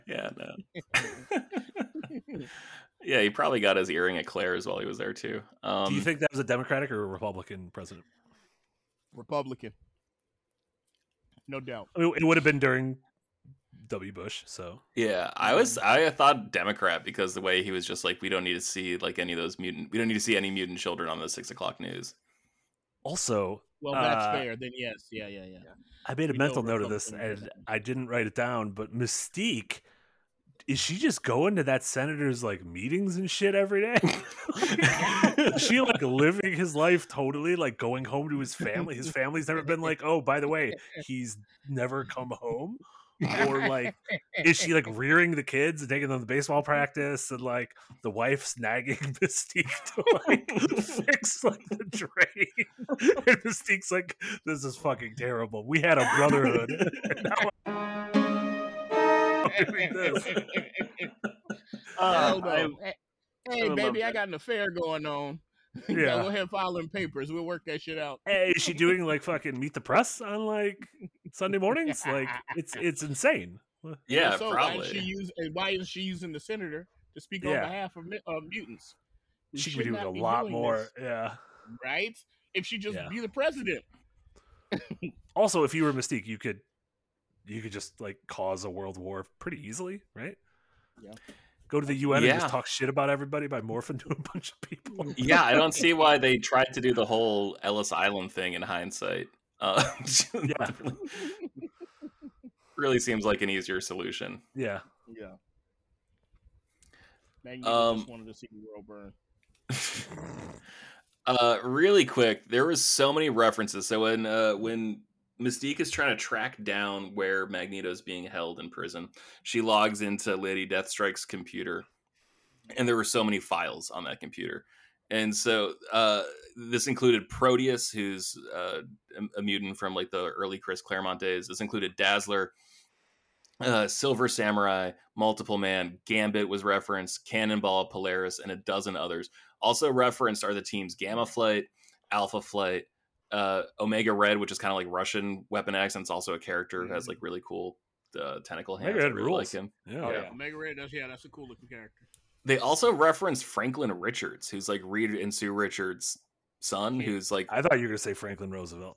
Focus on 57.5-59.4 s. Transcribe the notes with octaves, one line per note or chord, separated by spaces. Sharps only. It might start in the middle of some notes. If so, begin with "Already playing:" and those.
G#3
G#3 C#4 D#5
D#4 A4 D#5